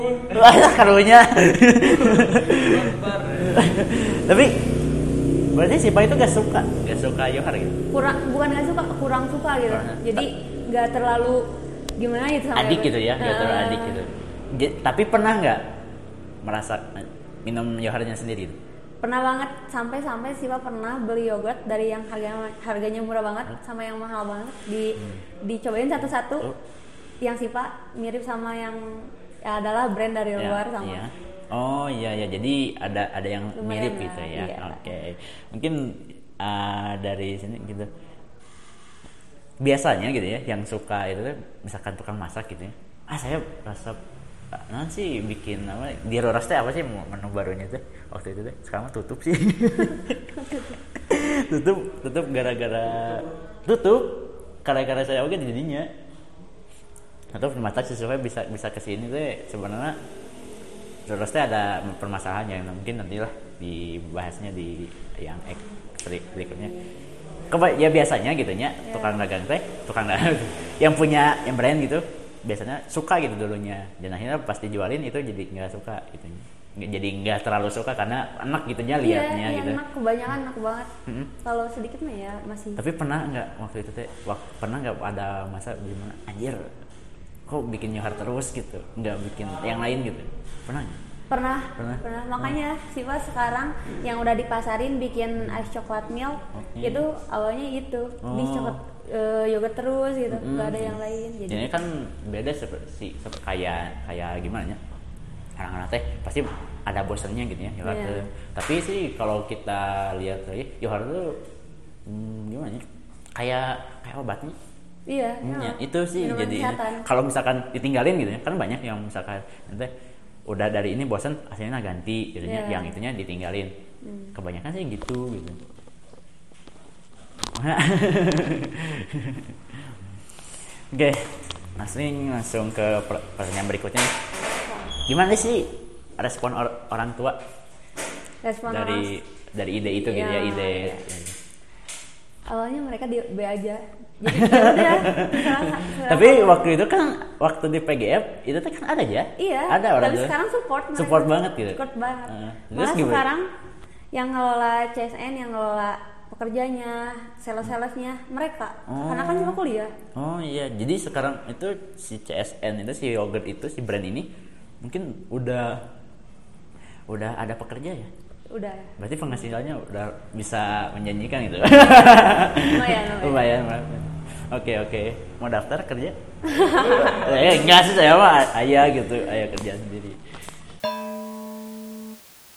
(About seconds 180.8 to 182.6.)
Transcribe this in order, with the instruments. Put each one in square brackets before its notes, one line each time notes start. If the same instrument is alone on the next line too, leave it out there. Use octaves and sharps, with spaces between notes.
[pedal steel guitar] A3 G5 [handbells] D#5 B5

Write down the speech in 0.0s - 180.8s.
Wah karunya. Bar. tapi berarti si Pak itu gak suka? Gak suka yogurt gitu? Kurang bukan nggak suka kurang suka gitu. Kurang. jadi nggak terlalu gimana gitu sama adik gitu ya gak terlalu Heeh. adik gitu. J- tapi pernah nggak merasa minum yogurtnya sendiri? Gitu? pernah banget sampai sampai Siva pernah beli yogurt dari yang harganya harganya murah banget sama yang mahal banget. Di dicobain satu-satu. Oh. Yang Siva mirip sama yang ya adalah brand dari Ya, luar sama iya. Oh iya ya, jadi ada ada yang Lumayan mirip lah, gitu ya. iya. Oke. Mungkin uh, dari sini gitu. Biasanya gitu ya, yang suka itu misalkan tukang masak gitu ya. Ah saya rasa nah sih bikin apa di Roras teh apa sih menu barunya tuh waktu itu tuh sekarang tutup sih tutup tutup gara-gara tutup gara-gara saya oke jadinya atau mata sesuai bisa bisa ke sini tuh sebenarnya terus teh ada permasalahan yang mungkin nantilah dibahasnya di yang ek berikutnya. Keba ya biasanya gitu nya tukang dagang teh tukang dagang yang punya yang brand gitu biasanya suka gitu dulunya. Dan akhirnya pas dijualin itu jadi nggak suka gitu jadi nggak terlalu suka karena enak gitu nya Iya, liatnya iya, gitu. enak kebanyakan enak banget. Mm-mm. kalau sedikit mah ya masih. Tapi pernah nggak waktu itu teh wak- pernah nggak ada masa gimana? Anjir kok bikin nyohar terus gitu nggak bikin yang lain gitu pernah pernah Pernah? pernah makanya Siva sekarang yang udah dipasarin bikin ice coklat milk Oke. itu awalnya itu di Oh. coklat eh, yogurt terus gitu Mm. nggak ada yang lain jadi Jadi kan beda seperti seperti kayak kayak gimana ya? Anak-anak teh pasti ada bosannya gitu ya Yohar Iya. Tapi sih kalau kita lihat lagi Yohar tuh hmm, gimana ya? Kayak kayak obatnya. Iya Hmm, ya. itu sih Minuman jadi kalau misalkan ditinggalin gitu ya kan banyak yang misalkan nanti udah dari ini bosan akhirnya ganti jadinya Iya. yang itunya ditinggalin. Kebanyakan sih gitu gitu. Oke langsung langsung ke per- pertanyaan berikutnya. Gimana sih respon or- orang tua? Respon dari dari ide itu gitu ya Iya, ide. Iya. awalnya mereka di B aja jadi ya udah. Tapi waktu itu kan waktu di PGF itu kan ada ya? iya Ada orang tapi sekarang support. Support banget gitu. support banget. Terus malah gimana? sekarang yang ngelola CSN yang ngelola pekerjanya sales-salesnya mereka Oh. karena kan cuma kuliah Oh iya, jadi sekarang itu si CSN itu si yogurt itu si brand ini mungkin udah udah ada pekerja ya. Udah Berarti penghasilannya udah bisa menjanjikan gitu. lumayan lumayan. Oke oke, mau daftar kerja? eh enggak sih saya mah ayah gitu, ayah kerja sendiri.